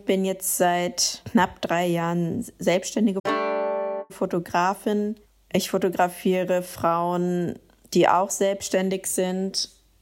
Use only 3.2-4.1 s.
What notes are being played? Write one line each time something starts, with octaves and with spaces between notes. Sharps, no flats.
G3 A3 D4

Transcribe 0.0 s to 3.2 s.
bin jetzt seit knapp drei Jahren selbstständige